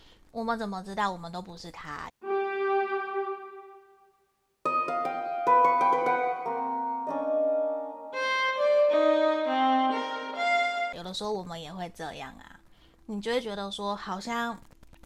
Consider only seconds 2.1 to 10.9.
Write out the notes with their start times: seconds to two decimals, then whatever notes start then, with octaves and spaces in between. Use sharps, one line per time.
2.27 G4
4.65 D#5
4.88 F5
5.05 G5
5.47 B4
5.64 C#6
5.81 G5
5.93 B4
6.06 F#5
6.46 A#3 C4
7.07 C#4 D4 D#5
8.14 C5
8.58 D5
8.91 D#4
9.48 C4
9.92 A#4
10.36 F5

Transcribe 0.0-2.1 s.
我们怎么知道我们都不是他？